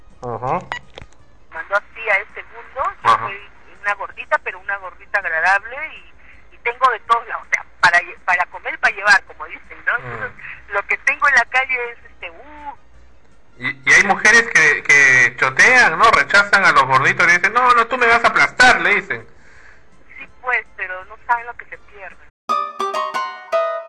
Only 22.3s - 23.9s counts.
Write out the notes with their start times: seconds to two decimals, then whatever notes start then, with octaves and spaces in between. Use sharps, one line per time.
22.49 D5 D6 D#6
22.79 G4 D6
22.94 D#5 A#5 C6 C#6
23.14 F#5 A#5 C6
23.52 B4 D#5 E5 A#5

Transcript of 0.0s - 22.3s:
Ajá. mandó así a este mundo, yo Ajá. soy una gordita, pero una gordita agradable y, y tengo de todos lados, o sea, para, lle- para comer y para llevar, como dicen, ¿no? Entonces, lo que tengo en la calle es este, uh, Y, y hay mujeres que, que chotean, ¿no? Rechazan a los gorditos y dicen, no, no, tú me vas a aplastar, le dicen. sí pues, pero no saben lo que se pierde.